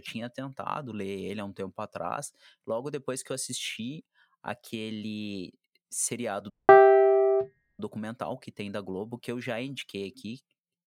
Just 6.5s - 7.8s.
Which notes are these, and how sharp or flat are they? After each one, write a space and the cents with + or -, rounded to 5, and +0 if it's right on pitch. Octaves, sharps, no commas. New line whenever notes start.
G4 +0 E5 -20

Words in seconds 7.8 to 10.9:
documental que tem da Globo que eu já indiquei aqui,